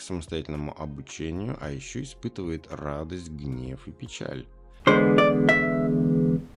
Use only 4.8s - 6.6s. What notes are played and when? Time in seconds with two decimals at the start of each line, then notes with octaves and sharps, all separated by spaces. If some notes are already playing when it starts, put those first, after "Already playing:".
4.87 E2 D3 G#3 B3 C5
5.18 D5
5.49 E5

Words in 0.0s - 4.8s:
к самостоятельному обучению, а еще испытывает радость, гнев и печаль.